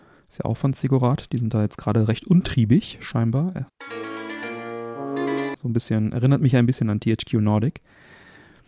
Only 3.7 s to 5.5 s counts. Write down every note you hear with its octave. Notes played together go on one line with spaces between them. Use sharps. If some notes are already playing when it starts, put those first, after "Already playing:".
C#4
A2 A#3
C#4
E4
D4
A#2 A#3
C#3
F4
E4
D4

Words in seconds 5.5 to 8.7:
So ein bisschen, erinnert mich ein bisschen an THQ Nordic.